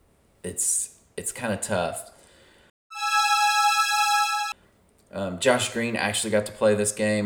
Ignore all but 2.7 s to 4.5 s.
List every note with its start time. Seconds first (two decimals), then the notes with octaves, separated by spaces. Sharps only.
2.90 G#5 E6